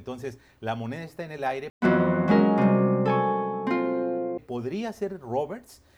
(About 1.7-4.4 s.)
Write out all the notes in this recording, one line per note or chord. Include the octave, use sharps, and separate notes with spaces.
F2 E3 F#3 B3
F#3 G#3 C#4 A#4
C3 G3
A4 G#5 C#6
C4 F4